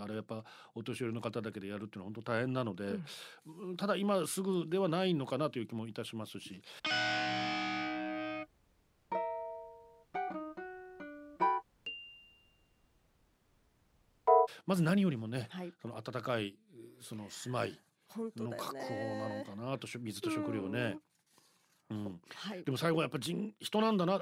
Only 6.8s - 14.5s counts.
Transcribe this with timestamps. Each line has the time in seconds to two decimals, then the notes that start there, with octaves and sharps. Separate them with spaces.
6.86 D#4 F#5
9.12 A#4 E5
10.14 G4 F#5 G5
10.30 D4 D#4
10.57 F#4
11.00 D4
11.40 F#4 A4 G5 B5
11.86 F7
14.27 A4 A#4 E5 F#5 B5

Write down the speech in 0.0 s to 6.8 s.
よあれやっぱお年寄りの方だけでやるっていうのは本当大変なので、うんただ今すぐではないのかなという気もいたしますし